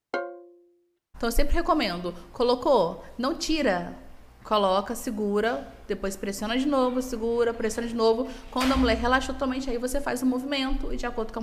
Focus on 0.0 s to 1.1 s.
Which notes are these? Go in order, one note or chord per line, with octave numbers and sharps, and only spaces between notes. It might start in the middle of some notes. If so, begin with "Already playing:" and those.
F4 C5 C#5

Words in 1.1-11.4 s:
Então eu sempre recomendo. Colocou, não tira. Coloca, segura, depois pressiona de novo, segura, pressiona de novo. Quando a mulher relaxa totalmente, aí você faz o movimento e de acordo com a